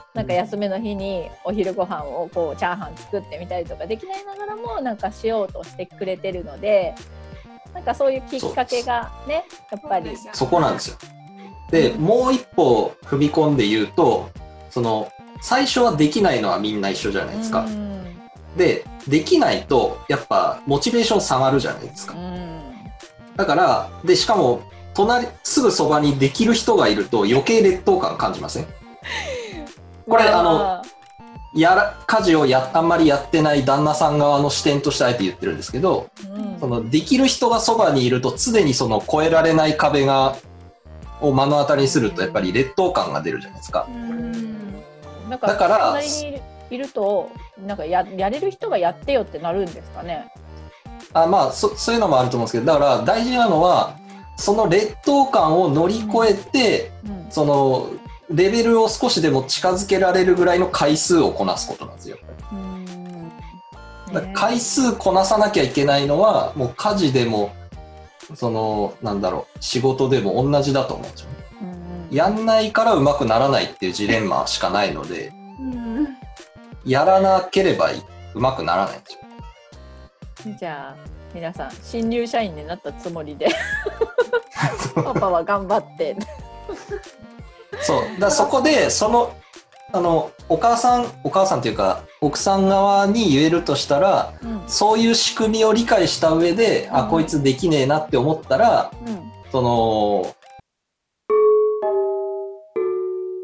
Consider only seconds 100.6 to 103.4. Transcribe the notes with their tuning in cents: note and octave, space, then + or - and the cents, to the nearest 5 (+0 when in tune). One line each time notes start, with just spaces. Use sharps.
G#4 +45 C#6 +0
G4 +0 D#5 +30 G#5 +15
F#4 +0 A4 +10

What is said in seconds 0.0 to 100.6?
なんか休みの日にお昼ご飯をこうチャーハン作ってみたりとかできないながらもなんかしようとしてくれてるのでなんかそういうきっかけがねやっぱり。そこなんですよ。で、もう一歩踏み込んで言うと、その、最初はできないのはみんな一緒じゃないですか。うんで、できないと、やっぱ、モチベーション下がるじゃないですか。うんだから、で、しかも、隣、すぐそばにできる人がいると余計劣等感感じません？これあのやら、家事をや、あんまりやってない旦那さん側の視点としてあえて言ってるんですけど、うんその、できる人がそばにいると常にその越えられない壁が、を目の当たりにするとやっぱり劣等感が出るじゃないですか。なんかだから隣にいるとなんかややれる人がやってよってなるんですかね？あまあそ、そういうのもあると思うんですけど、だから大事なのは、その劣等感を乗り越えて、うんその、レベルを少しでも近づけられるぐらいの回数をこなすことなんですよ。うんだから回数こなさなきゃいけないのは、もう家事でも、その、なんだろう、仕事でも同じだと思うんですよね。うんやんないからうまくならないっていうジレンマしかないので、うんやらなければうまくならないんですよ。じゃあ皆さん新入社員になったつもりでパパは頑張って。そう。だそこで、その、あの、お母さん、お母さんっていうか、奥さん側に言えるとしたら、うんそういう仕組みを理解した上で、あ、うんこいつできねえなって思ったら、うんその、